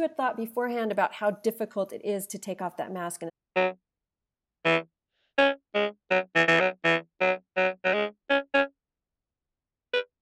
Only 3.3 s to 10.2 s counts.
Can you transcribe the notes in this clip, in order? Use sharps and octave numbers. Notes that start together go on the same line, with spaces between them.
F#3
E3
C#4
G#3
F#3
E3
E3
F#3
E3
F#3
F#3
F#3
G#3
C#4
C#4
B4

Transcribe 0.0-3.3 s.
you had thought beforehand about how difficult it is to take off that mask, and